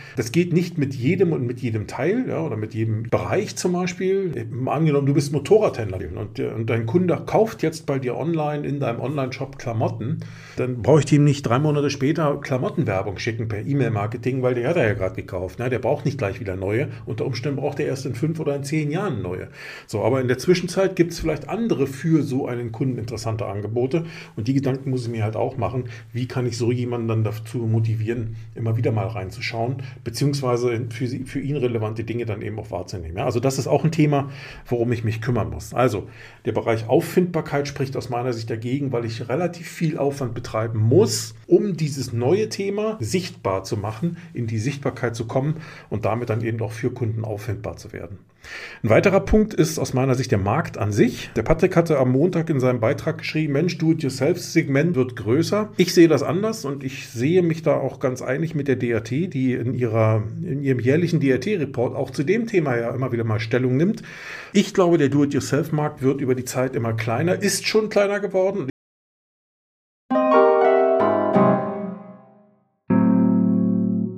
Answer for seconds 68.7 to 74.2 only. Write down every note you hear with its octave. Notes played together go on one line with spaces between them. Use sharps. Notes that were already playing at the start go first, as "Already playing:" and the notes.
C4 D#5
G4 A#4 A#5 C#6
E5 F#5
G#2 F4 B5
G#2 C3 F#3 G#3
A2 F#3 C4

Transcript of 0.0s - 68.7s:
Das geht nicht mit jedem und mit jedem Teil ja, oder mit jedem Bereich zum Beispiel. Angenommen, du bist Motorradhändler und, und dein Kunde kauft jetzt bei bei dir online in deinem Online-Shop Klamotten, dann brauche ich ihm nicht drei Monate später Klamottenwerbung schicken per E-Mail-Marketing, weil der hat er ja gerade gekauft. Ne? Der braucht nicht gleich wieder neue. Unter Umständen braucht er erst in fünf oder in zehn Jahren neue. So, aber in der Zwischenzeit gibt es vielleicht andere für so einen Kunden interessante Angebote. Und die Gedanken muss ich mir halt auch machen. Wie kann ich so jemanden dann dazu motivieren, immer wieder mal reinzuschauen, beziehungsweise für, für ihn relevante Dinge dann eben auch wahrzunehmen. Ja, also das ist auch ein Thema, worum ich mich kümmern muss. Also der Bereich Auffindbarkeit spricht spricht aus meiner Sicht dagegen, weil ich relativ viel Aufwand betreiben muss, um dieses neue Thema sichtbar zu machen, in die Sichtbarkeit zu kommen und damit dann eben auch für Kunden auffindbar zu werden. Ein weiterer Punkt ist aus meiner Sicht der Markt an sich. Der Patrick hatte am Montag in seinem Beitrag geschrieben, Mensch, Do-it-yourself-Segment wird größer. Ich sehe das anders und ich sehe mich da auch ganz einig mit der DRT, die in, ihrer, in ihrem jährlichen DRT-Report auch zu dem Thema ja immer wieder mal Stellung nimmt. Ich glaube, der Do-it-yourself-Markt wird über die Zeit immer kleiner, ist schon kleiner geworden und